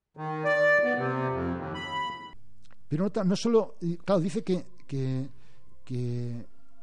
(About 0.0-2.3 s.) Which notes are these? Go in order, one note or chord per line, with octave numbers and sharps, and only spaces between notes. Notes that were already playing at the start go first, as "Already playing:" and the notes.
D#3
D5
B3
C3
F2
D#2
B5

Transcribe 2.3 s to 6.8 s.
pero no, no solo, claro, dice que, que, que